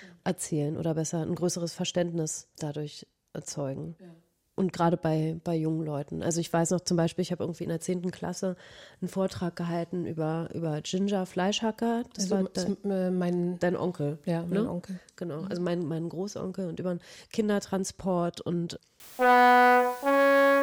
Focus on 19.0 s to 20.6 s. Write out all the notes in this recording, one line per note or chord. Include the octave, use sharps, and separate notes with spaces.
B3
C#4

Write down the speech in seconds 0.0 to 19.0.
erzählen oder besser ein größeres Verständnis dadurch erzeugen. Ja. Und gerade bei, bei jungen Leuten. Also ich weiß noch zum Beispiel, ich habe irgendwie in der zehnten Klasse einen Vortrag gehalten über, über Ginger Fleischhacker. Das also war dein, äh, mein, dein Onkel. Ja, mein ne? Onkel. Genau, also mein, mein Großonkel und über einen Kindertransport. Und